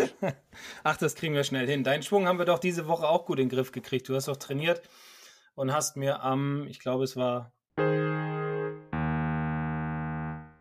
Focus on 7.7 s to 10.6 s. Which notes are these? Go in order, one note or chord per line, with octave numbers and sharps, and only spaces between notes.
D#3 G#4 C5
D#2